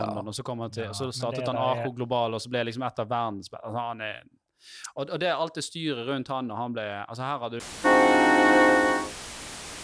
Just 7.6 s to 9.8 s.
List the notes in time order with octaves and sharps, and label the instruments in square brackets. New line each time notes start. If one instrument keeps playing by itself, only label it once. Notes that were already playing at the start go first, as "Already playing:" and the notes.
[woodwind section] G#2 F3 C4 D4 D#4 F#4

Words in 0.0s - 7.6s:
London. Og så, han til, Ja, og så startet han Ako Global, og så ble liksom et av verdens beste altså han er, og, og det er alt det styret rundt han når han ble altså Her hadde